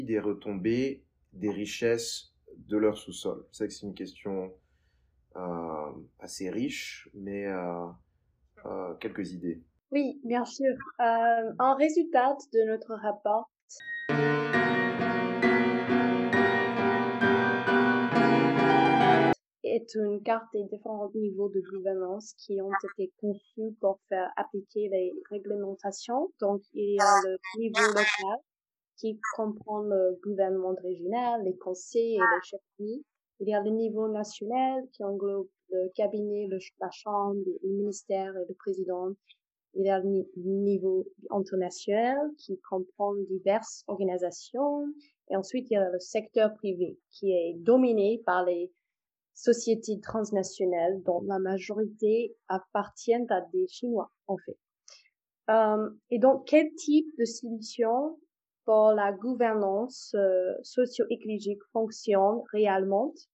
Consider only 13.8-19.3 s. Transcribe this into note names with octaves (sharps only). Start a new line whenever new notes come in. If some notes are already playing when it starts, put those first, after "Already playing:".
Already playing: A#6
D3 A#3
B2 F#3 A#3 A#6
B2 F#3 A#3
B2 F#3 A#3 B6
B2 F#3 A#3
B2 G3 A#3 A#6
B2 G3 A#3
B2 G3 A#3 G6
B2 G3 A#3 F#6
C#3 E3 G3 A#3
C#3 E3 G3 A#3
G5
G5
C#3 E3 G3 A#3 F#5
E5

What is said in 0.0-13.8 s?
des retombées des richesses de leur sous-sol. Je sais que c'est une question euh, assez riche, mais euh, euh, quelques idées. Oui, bien sûr. un résultat de notre rapport